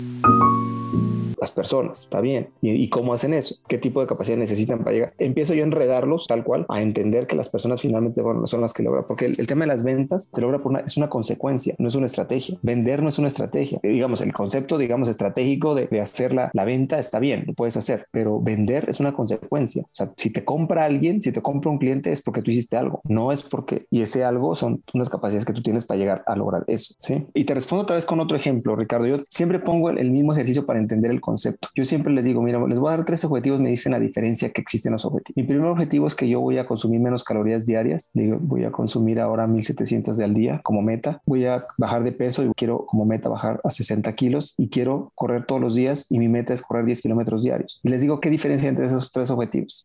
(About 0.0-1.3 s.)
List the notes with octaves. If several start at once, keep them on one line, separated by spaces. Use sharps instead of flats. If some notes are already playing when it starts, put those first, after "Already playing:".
Already playing: B2
A#2 F#3 A#3 C#4 D#6
C#6
A#2 F3 G#3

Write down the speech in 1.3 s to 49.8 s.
Las personas, está bien. ¿Y, cómo hacen eso? ¿Qué tipo de capacidad necesitan para llegar? Empiezo yo a enredarlos tal cual, a entender que las personas finalmente son las que logran, porque el, tema de las ventas se logra por una, es una consecuencia, no es una estrategia. Vender no es una estrategia. Digamos, el concepto, digamos, estratégico de, de hacer la, la venta está bien, lo puedes hacer, pero vender es una consecuencia. O sea, si te compra alguien, si te compra un cliente es porque tú hiciste algo, no es porque y ese algo son unas capacidades que tú tienes para llegar a lograr eso. Sí. Y te respondo otra vez con otro ejemplo, Ricardo. Yo siempre pongo el, mismo ejercicio para entender el concepto. Yo siempre les digo, mira, les voy a dar tres objetivos, me dicen la diferencia que existen los objetivos. Mi primer objetivo es que yo voy a consumir menos calorías diarias. Digo, voy a consumir ahora 1700 de al día como meta. Voy a bajar de peso y quiero como meta bajar a 60 kilos y quiero correr todos los días y mi meta es correr 10 kilómetros diarios. Y les digo, ¿qué diferencia entre esos tres objetivos?